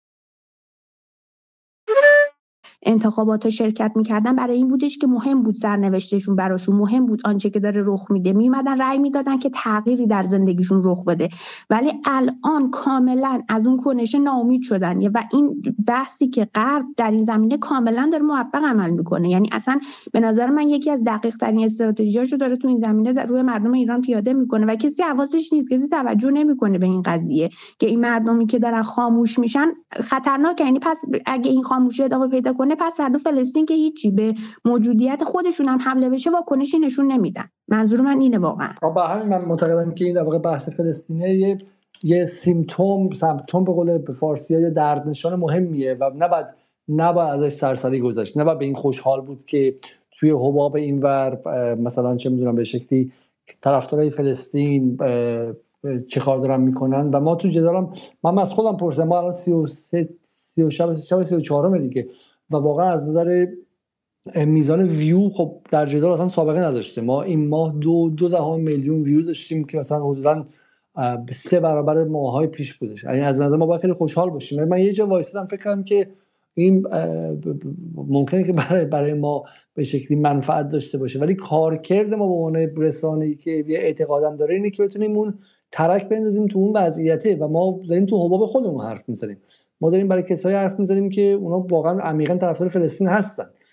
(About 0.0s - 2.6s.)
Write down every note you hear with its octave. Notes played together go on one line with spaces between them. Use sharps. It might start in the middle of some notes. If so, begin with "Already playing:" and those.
A4
C#5
D5